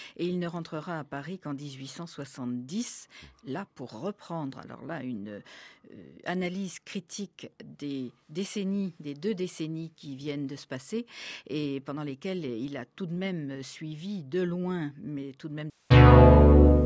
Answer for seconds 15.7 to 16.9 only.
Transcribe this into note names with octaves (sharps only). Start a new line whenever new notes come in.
D2 B2